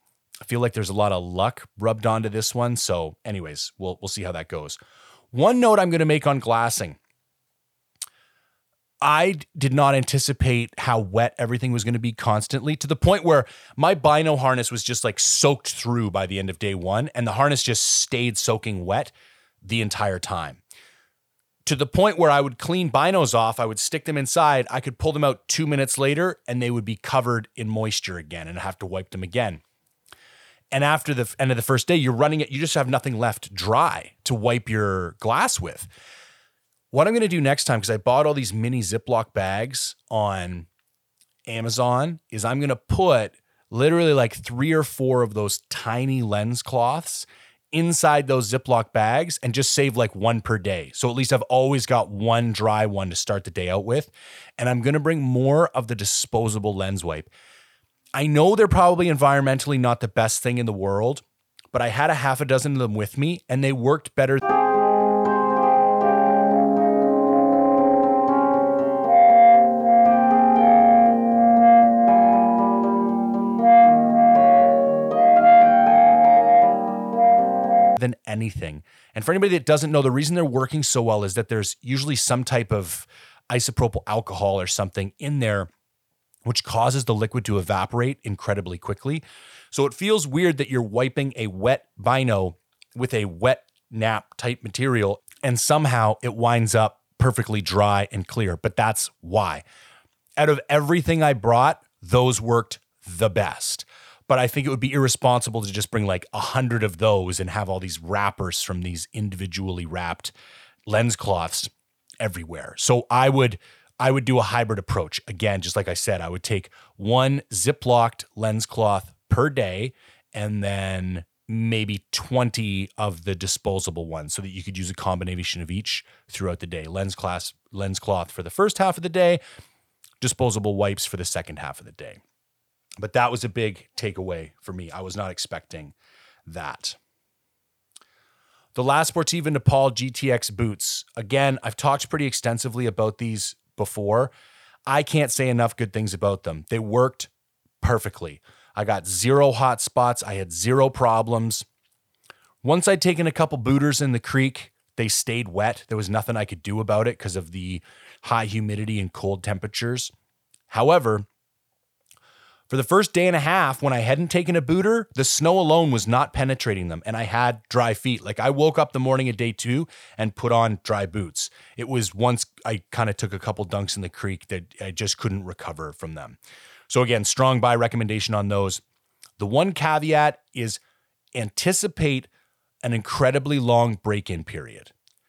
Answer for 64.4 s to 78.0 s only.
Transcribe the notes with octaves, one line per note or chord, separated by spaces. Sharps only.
G4
C4 G#4
G#3
C4
C3 C5
C4
G4
G#4
G#3
C#3 G4
G#3
C#3
C#3 D#4
C4
C#3
C4
C3
C4
C3 C#4
C3
C3
A#3
A#3
C3
A#3
C3 G4
C3 G#4
A#3 G5
A#2
A#2
A#2
A#3
A#2
G3 G#5
G3
G3
G3
G3
G3
A#3
D#3
A#3
A#3 C#5
D#3
D#3
A#3 D#5
D#3 F5
D#3 G5
A#3 G#5
A#3
A#5
A#3
G3
G3
A#3
C3
A#3